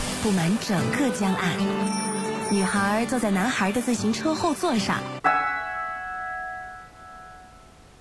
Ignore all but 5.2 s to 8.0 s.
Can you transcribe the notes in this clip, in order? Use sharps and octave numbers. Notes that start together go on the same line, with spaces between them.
E5 F#5 G#5 E6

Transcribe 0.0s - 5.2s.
布满整个江岸。女孩坐在男孩的自行车后座上，